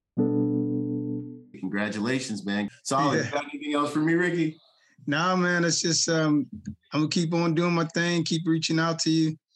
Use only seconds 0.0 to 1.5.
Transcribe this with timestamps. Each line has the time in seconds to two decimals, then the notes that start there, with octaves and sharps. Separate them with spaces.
0.17 B2 G3 B3 D4 A4